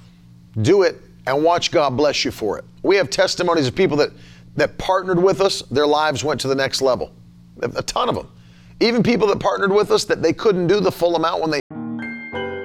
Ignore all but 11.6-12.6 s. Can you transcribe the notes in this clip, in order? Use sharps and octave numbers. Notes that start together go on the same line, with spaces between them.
A#2 D#3
G6 C7
F#1 G4 B4 G6 F#7